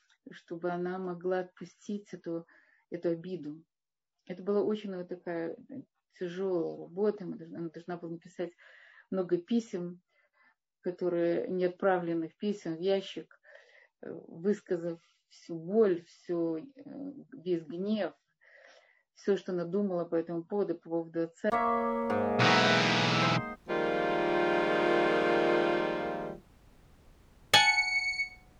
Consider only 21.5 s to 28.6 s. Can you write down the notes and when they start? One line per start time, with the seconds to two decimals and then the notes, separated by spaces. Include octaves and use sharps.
21.52 A#3 C#5 E5
22.10 G#2
22.40 B1 E3 D#4 F#4
22.64 G5
23.22 C5
23.69 D#3 F3 G3 G#3 A#3 F4
27.53 F#5 G#5 A5 C#7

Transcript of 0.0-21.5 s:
чтобы она могла отпустить эту, эту обиду. Это была очень вот такая тяжелая работа. Она должна была написать много писем, которые не отправлены в писем в ящик, высказав всю боль, всю, весь гнев, все, что она думала по этому поводу, по поводу отца.